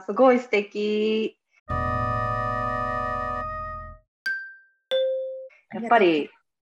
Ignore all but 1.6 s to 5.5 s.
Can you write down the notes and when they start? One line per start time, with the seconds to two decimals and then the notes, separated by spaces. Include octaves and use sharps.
1.70 E1 A2 B3 D5 D#5
4.26 G6
4.91 C5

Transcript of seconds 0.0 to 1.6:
すごい素敵。